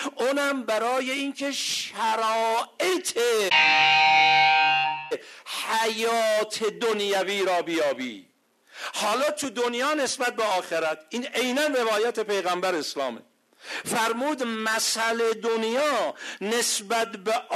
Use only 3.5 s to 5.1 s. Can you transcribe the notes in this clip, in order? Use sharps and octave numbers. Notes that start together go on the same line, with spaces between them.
G5 A#5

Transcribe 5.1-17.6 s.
حیات دنیوی را بیابی. حالا تو دنیا نسبت به آخرت. این عینا روایت پیغمبر اسلامه. فرمود مسئله دنیا نسبت به